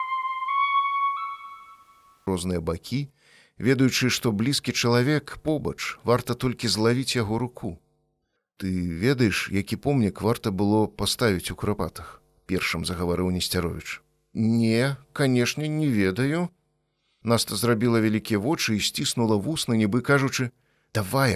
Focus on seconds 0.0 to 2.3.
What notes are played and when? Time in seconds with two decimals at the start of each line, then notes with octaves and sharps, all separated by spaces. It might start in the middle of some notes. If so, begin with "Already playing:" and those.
Already playing: C6
0.48 C#6
0.84 C#6
1.17 E6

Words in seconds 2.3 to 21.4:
розныя бакі, ведаючы, што блізкі чалавек побач варта толькі злавіць яго руку. Ты ведаеш, які помнік варта было паставіць у крапатах, першым загаварыў несцяровіч. Не, канешне, не ведаю. Наста зрабіла вялікія вочы і сціснула вусна, нібы кажучы: «Давай,